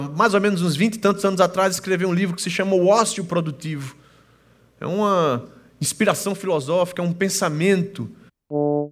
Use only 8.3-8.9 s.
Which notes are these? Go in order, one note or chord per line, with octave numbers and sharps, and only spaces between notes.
D3